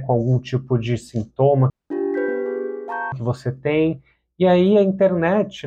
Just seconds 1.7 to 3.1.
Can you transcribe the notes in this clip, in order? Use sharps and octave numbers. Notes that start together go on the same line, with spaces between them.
D4 F4 G4
B4 C5 G6 B6
B3 G4
G#4
F5 A5 A#5 C#6 G6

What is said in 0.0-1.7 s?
com algum tipo de sintoma